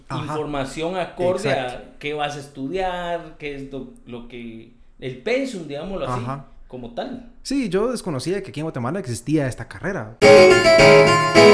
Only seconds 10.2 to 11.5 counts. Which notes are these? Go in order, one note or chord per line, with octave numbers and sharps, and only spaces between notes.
D#3 G#3 C#4 G#4
F#4
F4
E4
D#3 G#3 C#4 E4
F4
E3 G#3 B3 E4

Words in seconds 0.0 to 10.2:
Ajá. información acorde Exacto. a qué vas a estudiar, qué es lo, lo que... El pensum, digámoslo así, Ajá. como tal. Sí, yo desconocía que aquí en Guatemala existía esta carrera.